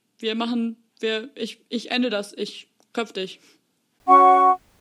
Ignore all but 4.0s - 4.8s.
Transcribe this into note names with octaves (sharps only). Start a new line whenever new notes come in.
C#4 F#4 F#5 C#6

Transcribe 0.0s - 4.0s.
Wir machen, wir, ich, ich ende das, ich köpf dich.